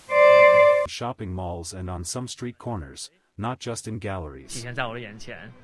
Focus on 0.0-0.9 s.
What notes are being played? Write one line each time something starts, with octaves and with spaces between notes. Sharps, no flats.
C5 D5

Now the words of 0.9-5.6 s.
shopping malls and on some street corners, not just in galleries.